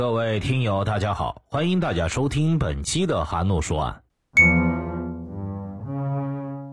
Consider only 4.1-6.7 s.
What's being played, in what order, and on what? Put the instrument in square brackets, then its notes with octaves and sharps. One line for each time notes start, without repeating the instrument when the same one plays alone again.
[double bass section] E2 F3 [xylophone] C#7
[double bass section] G2
C#3